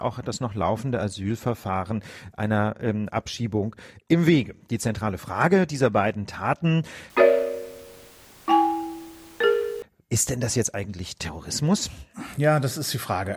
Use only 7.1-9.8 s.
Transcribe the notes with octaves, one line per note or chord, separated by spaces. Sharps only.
C4 F#4 A#4 C#5 D5 E5
E4 G5 G#5
G#4 A#4